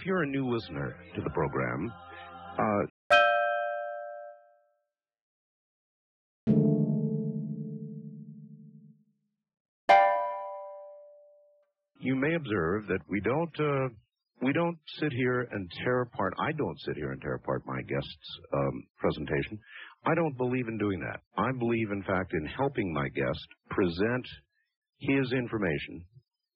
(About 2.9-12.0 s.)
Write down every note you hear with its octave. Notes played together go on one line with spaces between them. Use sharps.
D5 F5 E6 G6 D#7 G7
D3 D#3 F3 G#3 A3
D5 F5 G5 B5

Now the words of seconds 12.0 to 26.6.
you may observe that we don't uh, we don't sit here and tear apart. I don't sit here and tear apart my guest's um, presentation. I don't believe in doing that. I believe, in fact, in helping my guest present his information,